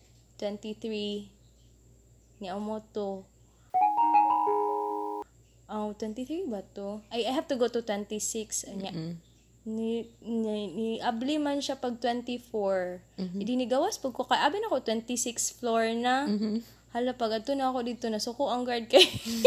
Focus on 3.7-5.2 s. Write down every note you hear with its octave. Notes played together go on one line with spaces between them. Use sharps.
F#5
D#4 G#5
A#5
D#4
G#5
C#5
B5
G#4
C#5
D#4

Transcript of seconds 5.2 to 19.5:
Oh, 23 ba to? I, I have to go to 26. Anya. Ni, ni, ni abli man siya pag 24. Idi ni gawas pag ko kay abi na ako 26 floor na. Hala pag ato na ako dito na suko ang guard kay